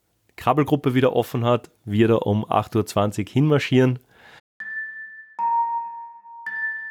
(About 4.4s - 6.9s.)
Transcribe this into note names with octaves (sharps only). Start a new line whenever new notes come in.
A6
A#5
A6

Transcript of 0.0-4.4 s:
die Krabbelgruppe wieder offen hat, wir da um 8.20 Uhr hinmarschieren